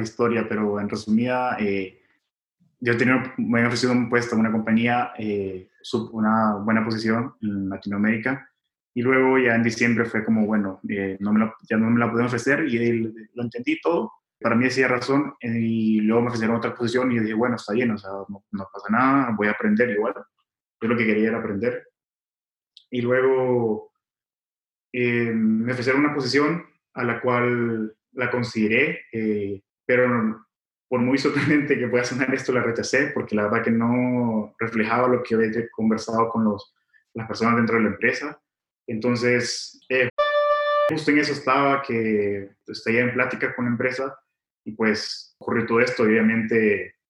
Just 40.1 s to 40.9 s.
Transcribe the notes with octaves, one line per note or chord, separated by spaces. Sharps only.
D5
D5